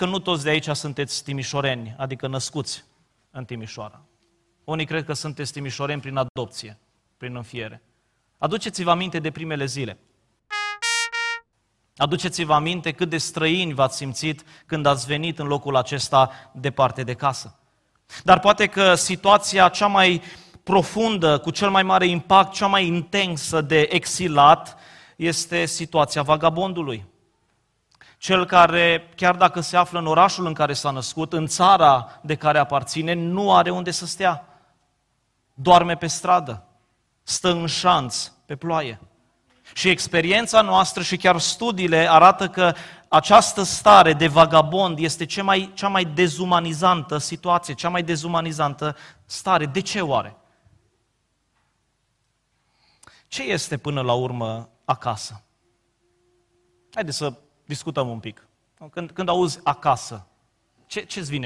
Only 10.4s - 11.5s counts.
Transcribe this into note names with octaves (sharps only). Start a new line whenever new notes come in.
G#4
A#4
A#4